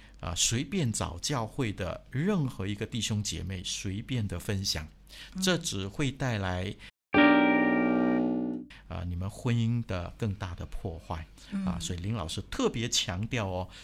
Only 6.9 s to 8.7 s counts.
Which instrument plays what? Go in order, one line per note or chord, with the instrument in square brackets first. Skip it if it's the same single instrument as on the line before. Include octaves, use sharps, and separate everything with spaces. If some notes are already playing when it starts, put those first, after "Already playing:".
[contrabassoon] B1 [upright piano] D4 [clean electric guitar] G4 A#4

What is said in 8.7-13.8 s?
啊你们婚姻的更大的破坏啊。所以林老师特别强调哦，